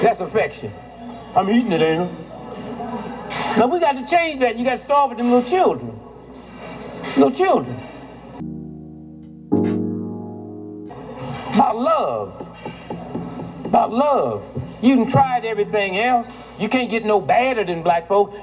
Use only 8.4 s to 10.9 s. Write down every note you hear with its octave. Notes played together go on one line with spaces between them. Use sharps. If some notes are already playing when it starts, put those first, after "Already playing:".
Already playing: D#2 F#3 A#3 D#4
G#2 F#3 A#3 F4 G#4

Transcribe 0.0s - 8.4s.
That's affection. I'm eating it, ain't I? Now we got to change that. You got to start with them little children. Little children.